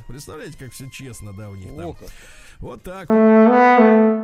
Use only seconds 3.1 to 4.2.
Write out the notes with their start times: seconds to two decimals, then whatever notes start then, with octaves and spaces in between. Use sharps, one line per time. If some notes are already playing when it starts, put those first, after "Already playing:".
Already playing: A3
3.48 B3
3.79 A3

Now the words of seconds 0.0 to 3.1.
Представляете, как все честно, да, у них там. Вот так